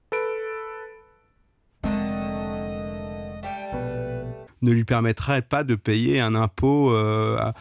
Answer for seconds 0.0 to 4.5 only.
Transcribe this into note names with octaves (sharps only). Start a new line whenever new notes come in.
A4 B4 D7
F1 D3 D#3 G#3 A3 C4 D#5
G3 A3 G5
A#1 B2 B4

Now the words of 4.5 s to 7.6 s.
ne lui permettrait pas de payer un impôt